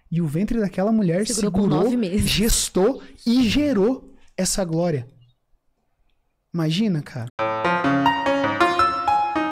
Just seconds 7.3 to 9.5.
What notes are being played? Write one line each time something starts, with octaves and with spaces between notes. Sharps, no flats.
A2
F3
C#3
A#5
C#4
G#2
F4
E6
G#5
D#4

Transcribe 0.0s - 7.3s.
E o ventre daquela mulher Segurou segurou, nove meses. gestou e gerou essa glória. Imagina, cara.